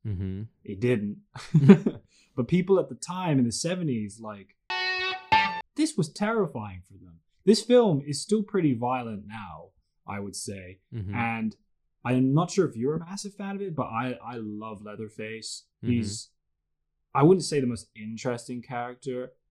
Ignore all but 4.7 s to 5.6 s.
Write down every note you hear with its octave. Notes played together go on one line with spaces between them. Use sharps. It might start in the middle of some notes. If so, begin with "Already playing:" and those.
Already playing: F#4 A5
G3 A5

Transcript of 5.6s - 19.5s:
this was terrifying for them. This film is still pretty violent now, I would say. Mm-hmm. and I'm not sure if you're a massive fan of it, but I I love Leatherface. Mhm. He's I wouldn't say the most interesting character,